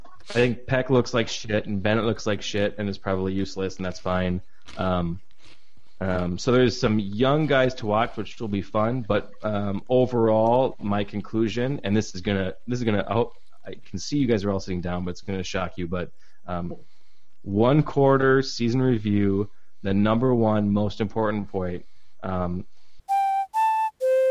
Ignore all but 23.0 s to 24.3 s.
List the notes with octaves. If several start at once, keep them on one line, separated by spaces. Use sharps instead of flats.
G5
A5
C5